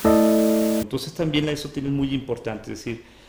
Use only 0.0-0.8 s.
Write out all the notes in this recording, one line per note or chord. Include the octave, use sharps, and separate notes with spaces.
A3 E4 A4 D5 D#5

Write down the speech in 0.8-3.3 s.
Entonces también eso tiene muy importante, es decir,